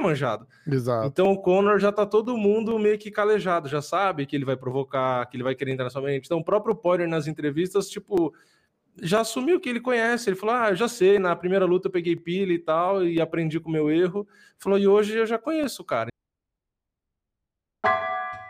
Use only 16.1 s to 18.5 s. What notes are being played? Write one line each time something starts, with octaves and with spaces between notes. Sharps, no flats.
E5 F#5 C6 D6 G#6 B6